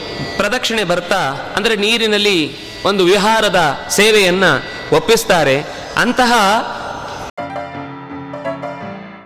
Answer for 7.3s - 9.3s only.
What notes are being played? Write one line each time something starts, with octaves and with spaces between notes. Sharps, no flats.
F1 F2 C#3 D5 F5
G5
D5 F5
F1 F2 C#3
F1 F2 C#3
D5
F1 F2 C#3 C#5 E5
D5 F5
A1 A2 G3